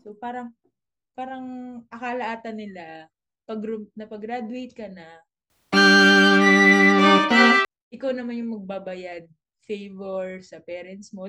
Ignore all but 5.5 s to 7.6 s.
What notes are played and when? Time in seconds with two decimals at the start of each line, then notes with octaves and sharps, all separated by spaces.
5.73 G3 D4 F6 G6
6.42 B6
6.98 D#4 D5
7.31 A#3 C4 G4 E5 F#5